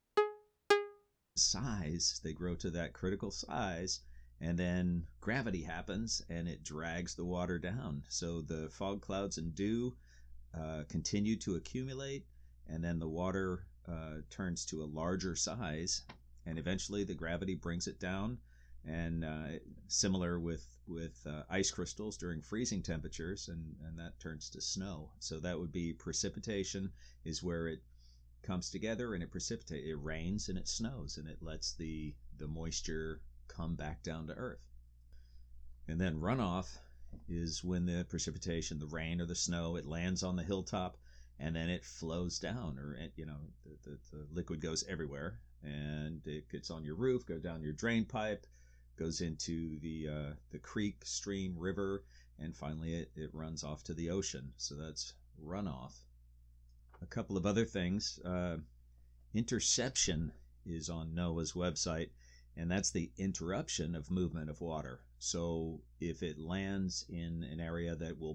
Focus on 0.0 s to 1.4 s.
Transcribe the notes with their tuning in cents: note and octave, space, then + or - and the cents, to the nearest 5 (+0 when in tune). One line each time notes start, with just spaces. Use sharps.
G#4 +20
G#4 -25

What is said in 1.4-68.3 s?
size, they grow to that critical size, and then gravity happens and it drags the water down. So the fog clouds and dew uh, continue to accumulate, and then the water uh, turns to a larger size, and eventually the gravity brings it down. And uh, similar with with uh, ice crystals during freezing temperatures, and, and that turns to snow. So that would be precipitation, is where it comes together and it precipitates. It rains and it snows and it lets the the moisture come back down to earth. And then runoff is when the precipitation, the rain or the snow, it lands on the hilltop and then it flows down or you know the, the, the liquid goes everywhere and it gets on your roof, goes down your drain pipe, goes into the uh, the creek, stream, river, and finally it, it runs off to the ocean. So that's runoff a couple of other things. Uh, interception is on NOAA's website, and that's the interruption of movement of water. So if it lands in an area that will